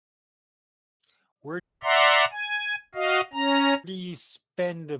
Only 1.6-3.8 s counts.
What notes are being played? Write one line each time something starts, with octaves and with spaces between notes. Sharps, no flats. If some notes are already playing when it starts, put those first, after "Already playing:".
D5 E5 F#5 A#5 C6
G#5
F#4 D#5 F5
C#4 A#5